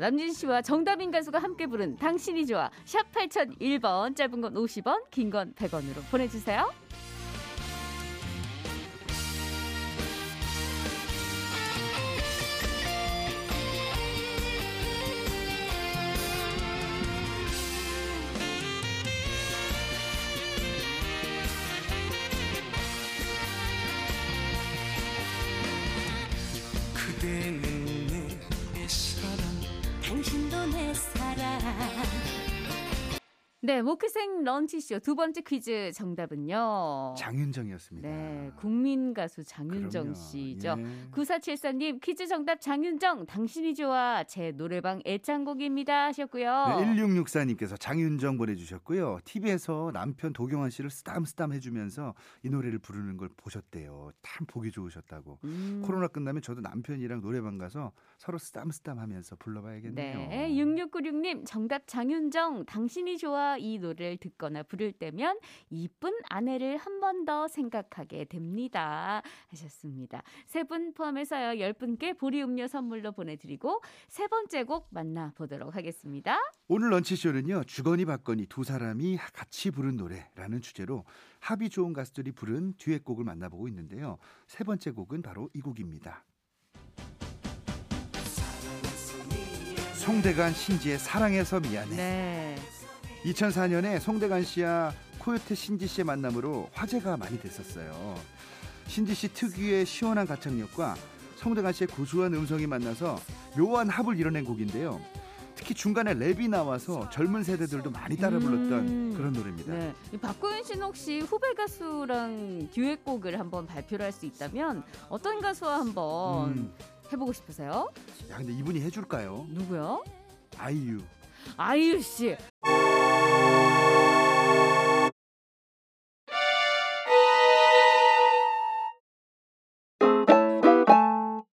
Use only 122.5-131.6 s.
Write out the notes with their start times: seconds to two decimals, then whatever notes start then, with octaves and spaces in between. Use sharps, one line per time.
122.64 C3 D#3 A5 C#6
126.31 D5 F5 F#5
127.08 B4 D#5 A5 A#5 B6
130.01 A3 A#3 C4 G#4
130.27 A3 D4 E4 C#5 A5
130.63 B3 E4 G4 F5
130.87 A3 G#5 A5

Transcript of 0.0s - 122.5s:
남진 씨와 정답인 가수가 함께 부른 당신이 좋아. 샵 8001번, 짧은 건 50원, 긴 건 100원으로 보내 주세요. 네, 모크생 런치쇼 두 번째 퀴즈 정답은요. 장윤정이었습니다. 네, 국민 가수 장윤정 그럼요. 씨죠. 예. 9474님 퀴즈 정답 장윤정 당신이 좋아 제 노래방 애창곡입니다 하셨고요. 네, 1664님께서 장윤정 보내주셨고요. TV에서 남편 도경환 씨를 쓰담쓰담 해주면서 이 노래를 부르는 걸 보셨대요. 참 보기 좋으셨다고. 음. 코로나 끝나면 저도 남편이랑 노래방 가서 서로 쓰담쓰담 하면서 불러봐야겠네요. 네, 6696님 정답 장윤정 당신이 좋아 이 노래를 듣거나 부를 때면 이쁜 아내를 한 번 더 생각하게 됩니다 하셨습니다. 세 분 포함해서요 10분께 보리 음료 선물로 보내드리고 세 번째 곡 만나보도록 하겠습니다. 오늘 런치쇼는요, 주거니 받거니 두 사람이 같이 부른 노래라는 주제로 합이 좋은 가수들이 부른 듀엣곡을 만나보고 있는데요. 세 번째 곡은 바로 이 곡입니다. 송대관 신지의 사랑해서 미안해. 네. 2004년에 송대관 씨와 코요태 신지 씨의 만남으로 화제가 많이 됐었어요. 신지 씨 특유의 시원한 가창력과 송대관 씨의 고소한 음성이 만나서 묘한 합을 이뤄낸 곡인데요. 특히 중간에 랩이 나와서 젊은 세대들도 많이 따라 불렀던 음. 그런 노래입니다. 네. 이 박고윤 씨는 혹시 후배 가수랑 듀엣곡을 한번 발표를 할 수 있다면 어떤 가수와 한번 음. 해보고 싶으세요? 야, 근데 이분이 해줄까요? 누구요? 아이유. 아이유 씨.